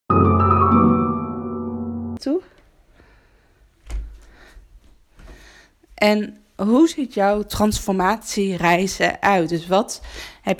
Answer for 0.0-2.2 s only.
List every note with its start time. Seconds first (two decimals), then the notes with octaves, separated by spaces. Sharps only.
0.09 F#2 C#3 E3 A3 C4 D#6
0.25 D6
0.40 E6
0.50 D#6
0.60 C#6
0.71 D#2 D#3 F#3 B3 D6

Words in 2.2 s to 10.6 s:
toe. En hoe ziet jouw transformatiereizen uit? Dus wat heb